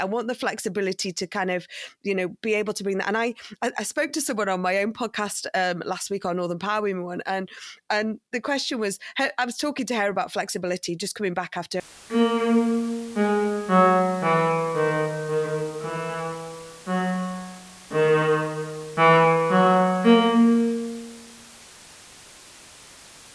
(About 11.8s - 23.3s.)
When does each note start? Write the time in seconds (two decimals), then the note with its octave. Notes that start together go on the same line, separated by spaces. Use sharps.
12.12 A#3
13.16 G#3
13.69 F#3
14.23 E3
14.76 D#3
15.29 D#3
15.82 E3
16.87 F#3
17.92 D#3
18.98 E3
19.51 F#3
20.04 A#3